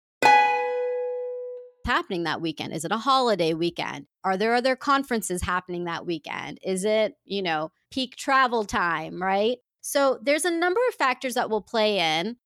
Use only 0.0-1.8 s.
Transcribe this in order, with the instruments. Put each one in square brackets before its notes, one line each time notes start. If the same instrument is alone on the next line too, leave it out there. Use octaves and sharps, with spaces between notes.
[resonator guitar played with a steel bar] B4 G#5